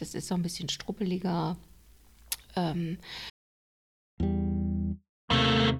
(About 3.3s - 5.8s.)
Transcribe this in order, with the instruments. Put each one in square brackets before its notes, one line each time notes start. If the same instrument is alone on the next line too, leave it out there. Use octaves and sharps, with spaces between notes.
[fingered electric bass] E2 G3
[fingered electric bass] D#2 C3 [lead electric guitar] A3 A#3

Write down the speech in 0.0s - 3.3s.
Es ist so ein bisschen struppeliger, ähm,